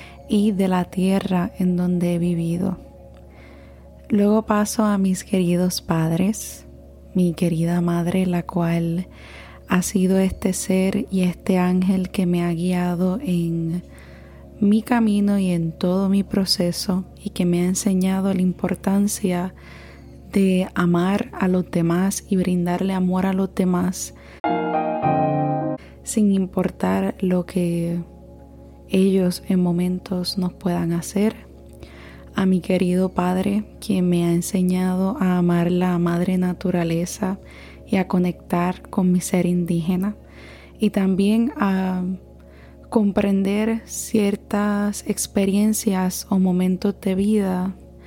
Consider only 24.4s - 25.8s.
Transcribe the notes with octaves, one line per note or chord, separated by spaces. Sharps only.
F3 A#3 D#4 F5 G#5
D#5 G5
D3 F3 C4 D#5 G5
C4 D#4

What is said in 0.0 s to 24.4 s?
y de la tierra en donde he vivido. Luego paso a mis queridos padres, mi querida madre, la cual ha sido este ser y este ángel que me ha guiado en mi camino y en todo mi proceso y que me ha enseñado la importancia de amar a los demás y brindarle amor a los demás